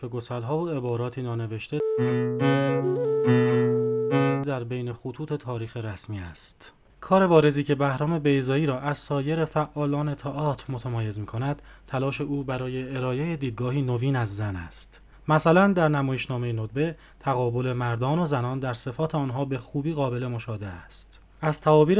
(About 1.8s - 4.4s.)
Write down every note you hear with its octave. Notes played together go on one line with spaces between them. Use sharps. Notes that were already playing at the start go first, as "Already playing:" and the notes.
Already playing: A4
B2
C#3 B4
C#5
B4
F#4
B4
A4
B2
C#3 B4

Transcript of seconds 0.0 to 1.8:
گسلها و عباراتی نانوشته